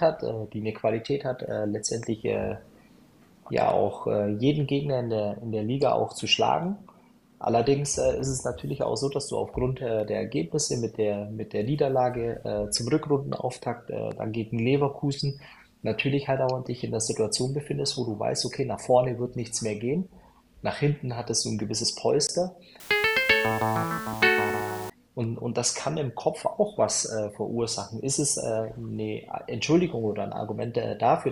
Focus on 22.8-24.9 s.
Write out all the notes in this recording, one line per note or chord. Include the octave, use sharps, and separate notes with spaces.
G#4
A4
C5
A3 A4 C#5
A2
A2
E3
A3
A2
A3 F#4 A4
G#2
G#2
F#3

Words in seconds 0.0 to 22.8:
hat, äh, die eine Qualität hat, äh, letztendlich äh, ja auch jeden Gegner in der, in der Liga auch zu schlagen. Allerdings äh, ist es natürlich auch so, dass du aufgrund äh, der Ergebnisse mit der, mit der Niederlage äh, zum Rückrundenauftakt äh, dann gegen Leverkusen natürlich halt auch dich in der Situation befindest, wo du weißt, okay, nach vorne wird nichts mehr gehen. Nach hinten hattest du ein gewisses Polster.